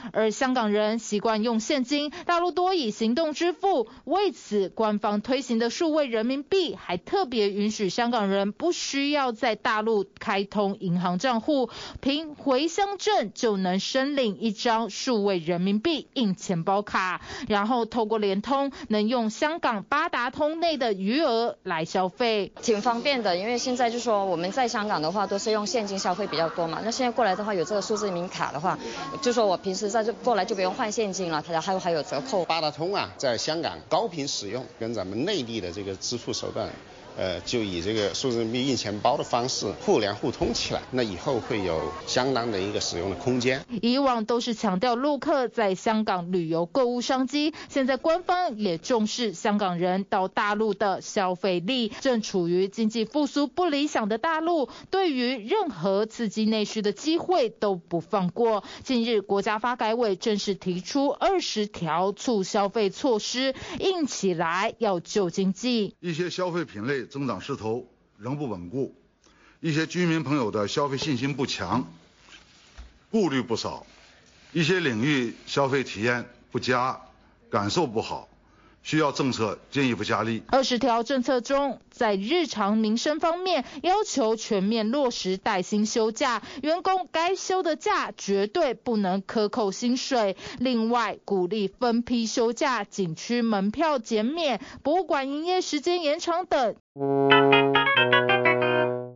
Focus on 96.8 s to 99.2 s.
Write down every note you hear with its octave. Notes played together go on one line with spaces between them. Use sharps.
C#3
A4 B4
G#4 A#4
G#4 A#4
C#5
B2 A#4 C5
B4 C#5
F4 G4
E4 F#4
D#4 F4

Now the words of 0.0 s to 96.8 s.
而香港人习惯用现金，大陆多以行动支付。为此，官方推行的数位人民币还特别允许香港人不需要在大陆开通银行账户，凭回乡证就能申领一张数位人民币硬钱包卡，然后透过联通能用香港八达通内的余额来消费，挺方便的。因为现在就说我们在香港的话都是用现金消费比较多嘛，那现在过来的话有这个数字人民卡的话，就说我平时在这过来就不用换现金了，它还有还有折扣。八达通啊，在香港高频使用，跟咱们内地的这个支付手段。呃，就以这个数字人民币印钱包的方式互联互通起来，那以后会有相当的一个使用的空间。以往都是强调陆客在香港旅游购物商机，现在官方也重视香港人到大陆的消费力。正处于经济复苏不理想的大陆，对于任何刺激内需的机会都不放过。近日，国家发改委正式提出二十条促消费措施，硬起来要救经济。一些消费品类。增长势头仍不稳固，一些居民朋友的消费信心不强，顾虑不少，一些领域消费体验不佳，感受不好。需要政策进一步加力。二十条政策中，在日常民生方面，要求全面落实带薪休假，员工该休的假绝对不能克扣薪水。另外，鼓励分批休假，景区门票减免，博物馆营业时间延长等。